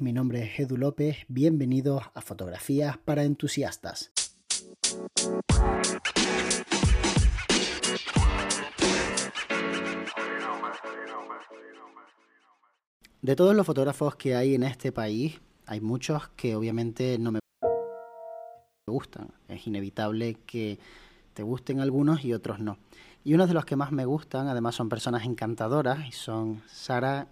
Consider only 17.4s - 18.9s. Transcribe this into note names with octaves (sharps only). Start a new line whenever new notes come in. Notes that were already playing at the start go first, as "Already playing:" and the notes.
A#4 E5 F5